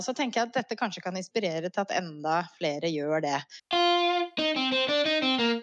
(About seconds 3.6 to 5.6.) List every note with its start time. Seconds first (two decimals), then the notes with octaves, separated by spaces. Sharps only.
3.73 F4
4.39 D#4
4.57 C4
4.72 C4
4.89 D4
5.06 D#4
5.23 C4
5.39 A#3